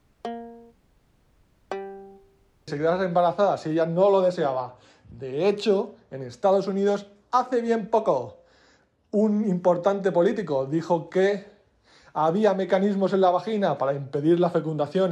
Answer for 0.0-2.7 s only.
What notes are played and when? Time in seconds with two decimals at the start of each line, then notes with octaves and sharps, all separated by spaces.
0.25 A#3
1.71 G3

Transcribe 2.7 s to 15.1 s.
se quedase embarazada si ella no lo deseaba. De hecho, en Estados Unidos, hace bien poco, un importante político dijo que había mecanismos en la vagina para impedir la fecundación